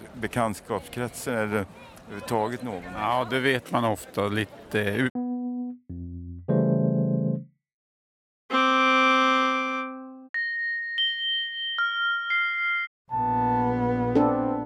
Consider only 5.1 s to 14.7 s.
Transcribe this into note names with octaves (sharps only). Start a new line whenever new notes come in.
B3
F2
C#3 E3 G3 A3 C#4 C5
C4 D6
A#6
G7
F6
C7
A#1 B3 A5
C4 D4 A4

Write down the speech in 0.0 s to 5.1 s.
bekantskapskretsen eller överhuvudtaget någon? Ja, det vet man ofta lite.